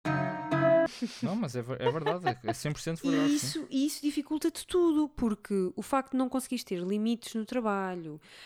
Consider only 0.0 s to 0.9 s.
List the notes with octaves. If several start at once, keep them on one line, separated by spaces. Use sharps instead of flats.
F#2 C#3 D#4
F#2 C#3 E4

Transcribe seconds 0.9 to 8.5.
Não, mas é, é verdade, é 100% verdade. E isso, isso dificulta-te tudo, porque o facto de não conseguires ter limites no trabalho,